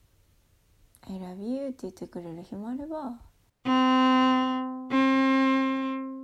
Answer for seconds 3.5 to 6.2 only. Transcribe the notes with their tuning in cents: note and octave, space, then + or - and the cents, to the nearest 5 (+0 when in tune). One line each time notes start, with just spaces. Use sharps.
C4 -25
C4 +30